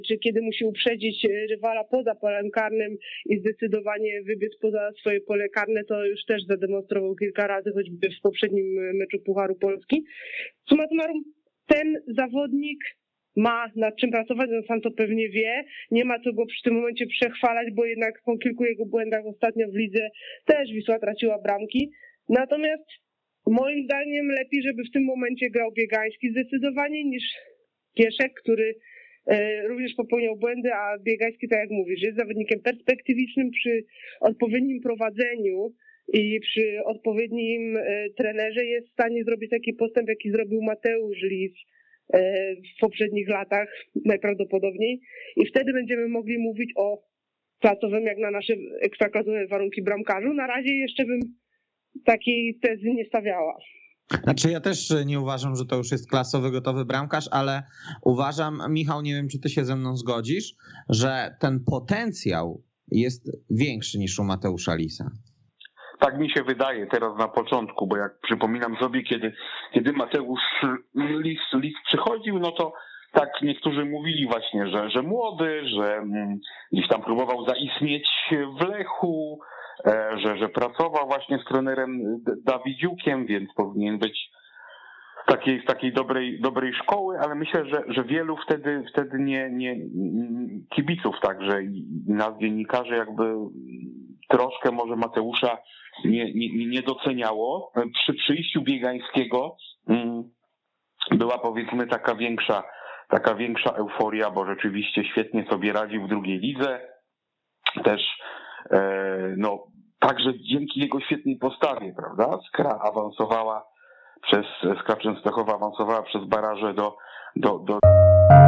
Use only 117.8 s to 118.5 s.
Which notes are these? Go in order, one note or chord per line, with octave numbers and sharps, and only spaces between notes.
F#2 D#5
C#3 F5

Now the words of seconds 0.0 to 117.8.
czy kiedy musi uprzedzić rywala poza polem karnym i zdecydowanie wybiec poza swoje pole karne, to już też zademonstrował kilka razy, choćby w poprzednim meczu Pucharu Polski. Summa summarum, ten zawodnik ma nad czym pracować, on sam to pewnie wie. Nie ma co go przy tym momencie przechwalać, bo jednak po kilku jego błędach ostatnio w lidze też Wisła traciła bramki. Natomiast moim zdaniem lepiej, żeby w tym momencie grał Biegański zdecydowanie niż Kieszek, który e, również popełniał błędy, a Biegański, tak jak mówisz, jest zawodnikiem perspektywicznym przy odpowiednim prowadzeniu i przy odpowiednim e, trenerze jest w stanie zrobić taki postęp, jaki zrobił Mateusz Lis w poprzednich latach najprawdopodobniej i wtedy będziemy mogli mówić o klasowym jak na nasze ekstraklasowe warunki bramkarzu. Na razie jeszcze bym takiej tezy nie stawiała. Znaczy ja też nie uważam, że to już jest klasowy, gotowy bramkarz, ale uważam, Michał, nie wiem, czy ty się ze mną zgodzisz, że ten potencjał jest większy niż u Mateusza Lisa. Tak mi się wydaje teraz na początku, bo jak przypominam sobie, kiedy, kiedy Mateusz Lis, Lis przychodził, no to tak niektórzy mówili właśnie, że, że młody, że mm, gdzieś tam próbował zaistnieć w Lechu, e, że, że pracował właśnie z trenerem Dawidziukiem, więc powinien być z takiej, z takiej dobrej, dobrej szkoły, ale myślę, że, że wielu wtedy, wtedy nie, nie, kibiców także i nas dziennikarzy jakby troszkę może Mateusza nie, nie, nie doceniało. Przy przyjściu Biegańskiego mm, była powiedzmy taka większa, taka większa euforia, bo rzeczywiście świetnie sobie radził w drugiej lidze. Też e, no, także dzięki jego świetnej postawie, prawda? Skra awansowała przez, Skra Częstochowa awansowała przez baraże do, do, do,